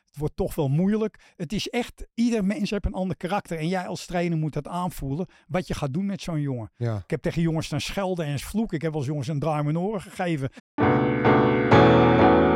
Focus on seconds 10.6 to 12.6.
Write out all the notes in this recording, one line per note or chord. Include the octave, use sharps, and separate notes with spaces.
C#2 B2 A3 D4
C#2 B2 A3 D4
E1 E2 B2 A3 C#4
E1 E2 B2 A3 C#4